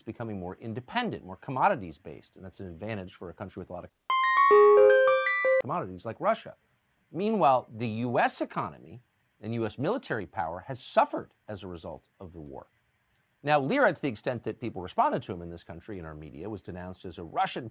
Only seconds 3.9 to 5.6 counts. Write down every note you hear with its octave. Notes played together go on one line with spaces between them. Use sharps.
C6
A#6
C#6
G#4
C5
G6
D6
B6
C5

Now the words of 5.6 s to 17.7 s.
commodities like Russia. Meanwhile, the U.S. economy and U.S. military power has suffered as a result of the war. Now, Lira, to the extent that people responded to him in this country in our media, was denounced as a Russian